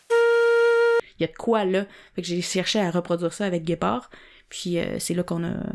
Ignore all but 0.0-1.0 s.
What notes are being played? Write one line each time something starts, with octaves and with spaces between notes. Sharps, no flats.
A#4